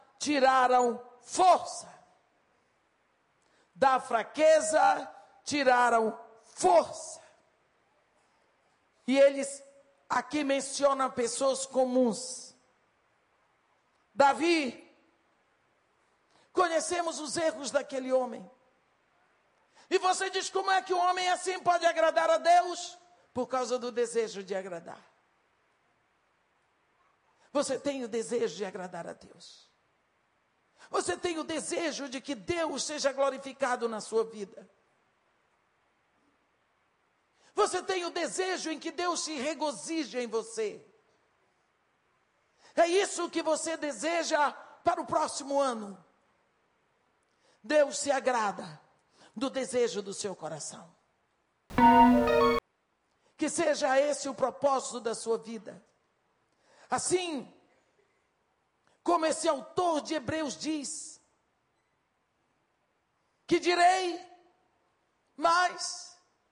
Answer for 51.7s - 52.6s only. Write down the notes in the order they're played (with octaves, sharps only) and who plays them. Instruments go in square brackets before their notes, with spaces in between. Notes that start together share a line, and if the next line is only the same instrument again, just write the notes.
[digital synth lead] B3 [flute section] F5 A#5
[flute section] A#4 D5
[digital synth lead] D#5
C#6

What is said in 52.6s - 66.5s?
Que seja esse o propósito da sua vida. Assim, como esse autor de Hebreus diz, que direi, mas